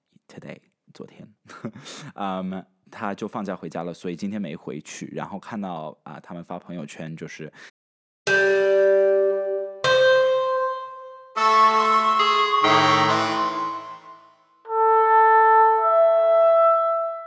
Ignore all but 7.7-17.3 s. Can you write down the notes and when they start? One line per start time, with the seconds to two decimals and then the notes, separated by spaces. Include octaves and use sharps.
8.27 G3
9.84 C5
11.37 A3 A4 C#6 E6
11.78 C6 E6
12.19 G#4
12.64 A2 D#3 G5 A#5
13.08 E3 C6
14.68 A4
15.81 E5